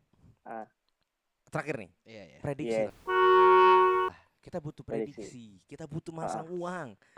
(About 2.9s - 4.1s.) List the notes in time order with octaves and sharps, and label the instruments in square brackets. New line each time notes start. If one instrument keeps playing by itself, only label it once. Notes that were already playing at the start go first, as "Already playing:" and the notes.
[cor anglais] F#4 [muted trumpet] A#4